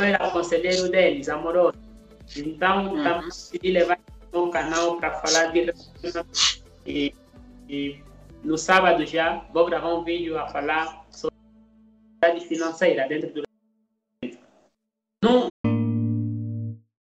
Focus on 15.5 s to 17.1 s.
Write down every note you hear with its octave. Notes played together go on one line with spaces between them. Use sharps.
A2 A#3 D4